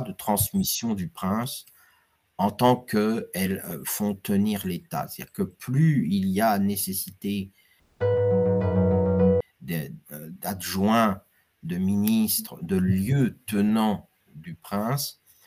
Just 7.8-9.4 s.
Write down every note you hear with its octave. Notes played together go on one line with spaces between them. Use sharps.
G#2 B4
G#2
F#3
G#2
F#2 B4
F#2
F#3
F#2
F#3 B4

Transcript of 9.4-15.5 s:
euh, d'adjoints, de ministres, de lieutenants du prince,